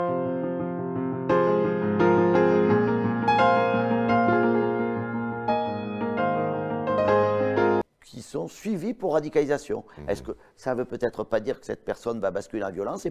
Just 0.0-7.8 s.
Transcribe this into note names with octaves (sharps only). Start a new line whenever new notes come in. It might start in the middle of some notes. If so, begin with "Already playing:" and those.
Already playing: F3 C5 F5
C3
C3
F3
F3
C3
C3
C3
F3 G#4 C5
G#3
F3
G#2
F3 F4 A#4
F3
C4 G#4
G#3
A#2 G#4
A#3
A#2
A#3
G#5
A#3 C5 F5
A#3
A#2
A#3
A#2 C5 F5
A#2 F4
G#4
A#3
G#4
A#3
A#3
A#2
A#3
A#3
A#3 D#5 G#5
G#2
G#2
A#3
D#3 C5 F5
D#3
D#3
A#3
G#2 C5
D#5
G#2 G#4 C5
G#3
C4
G#3 F4 A#4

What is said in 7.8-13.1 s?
qui sont suivis pour radicalisation. Mhm. Est-ce que ça veut peut-être pas dire que cette personne va basculer en violence C'est